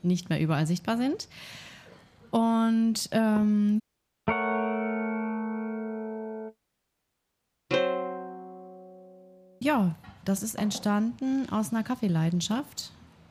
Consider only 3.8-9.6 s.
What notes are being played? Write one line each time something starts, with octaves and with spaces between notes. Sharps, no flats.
A3 A#4 C#5 F#5
F#3 C4 C5